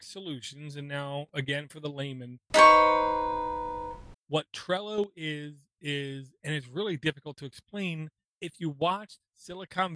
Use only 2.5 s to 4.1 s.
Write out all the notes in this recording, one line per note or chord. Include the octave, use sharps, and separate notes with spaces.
D#4 B4 C5 C#6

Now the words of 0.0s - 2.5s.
solutions, and now again for the layman,